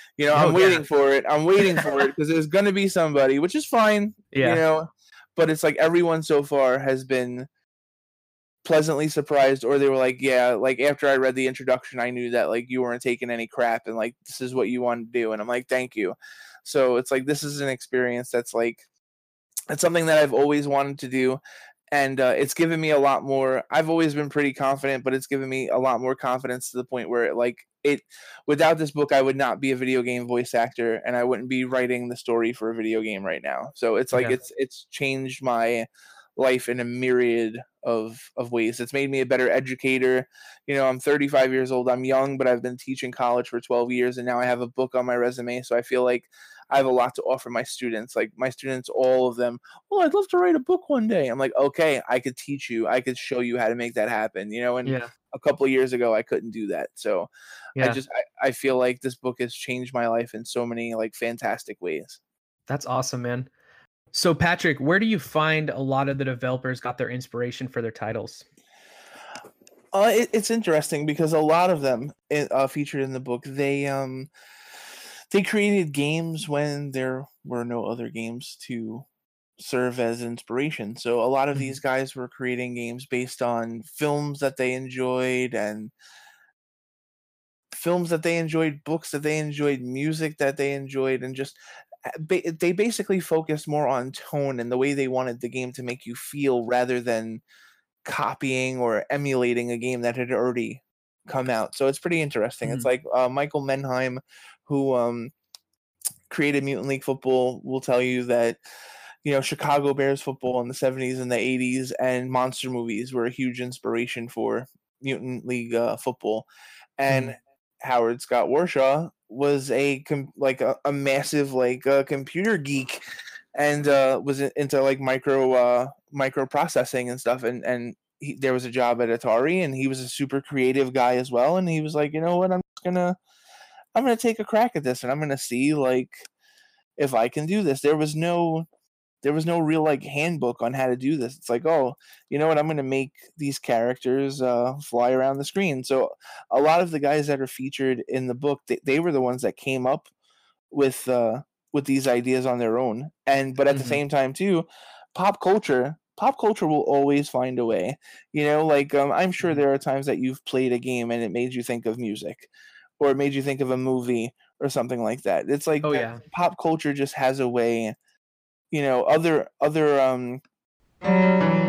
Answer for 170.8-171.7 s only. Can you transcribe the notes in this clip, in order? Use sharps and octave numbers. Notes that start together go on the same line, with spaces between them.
F#3 G3
G3
E3